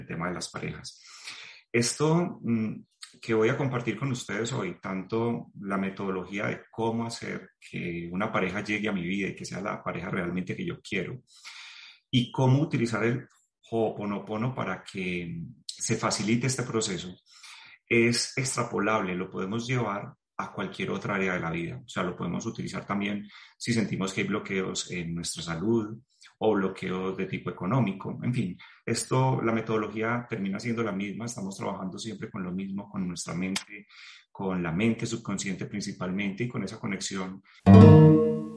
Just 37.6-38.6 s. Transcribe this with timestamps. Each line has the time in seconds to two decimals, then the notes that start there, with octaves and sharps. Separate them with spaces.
37.66 G2
37.74 A3
37.81 D#3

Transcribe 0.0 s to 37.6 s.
el tema de las parejas. Esto mm, que voy a compartir con ustedes hoy, tanto la metodología de cómo hacer que una pareja llegue a mi vida y que sea la pareja realmente que yo quiero, y cómo utilizar el Ho'oponopono para que se facilite este proceso, es extrapolable, lo podemos llevar a cualquier otra área de la vida. O sea, lo podemos utilizar también si sentimos que hay bloqueos en nuestra salud, o bloqueos de tipo económico. En fin, esto, la metodología termina siendo la misma, estamos trabajando siempre con lo mismo, con nuestra mente, con la mente subconsciente principalmente y con esa conexión